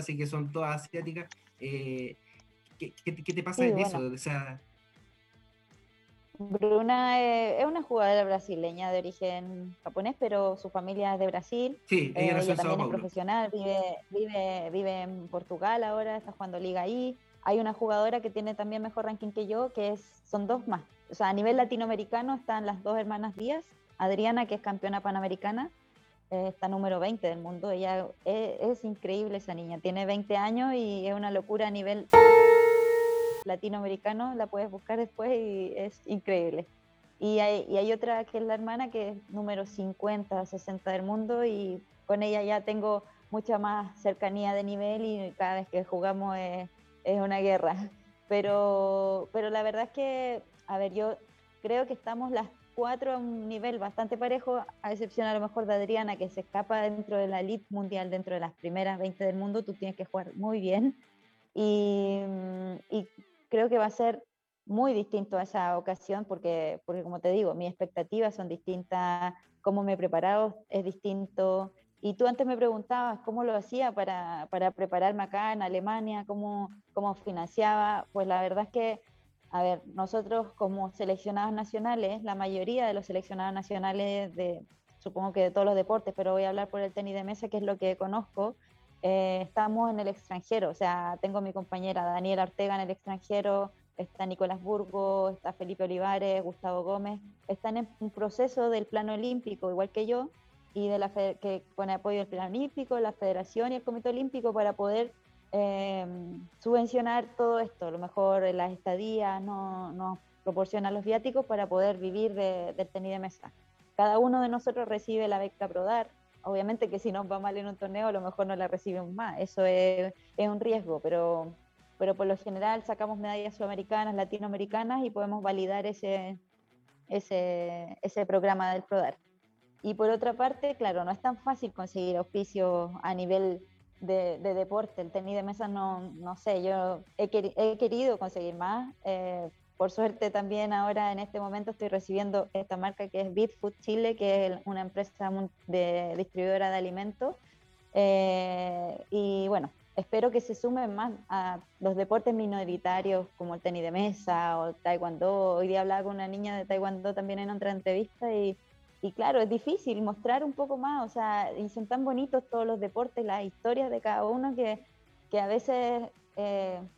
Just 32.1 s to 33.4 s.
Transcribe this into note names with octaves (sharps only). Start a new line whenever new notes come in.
A4 A#4 A#5